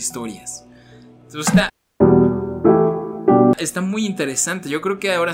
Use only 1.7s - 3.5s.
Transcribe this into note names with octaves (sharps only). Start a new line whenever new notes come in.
E2 B2 G3
E3 A3 E4 G4
B2 G3 D4 G4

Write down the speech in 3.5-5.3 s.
está muy interesante, yo creo que ahora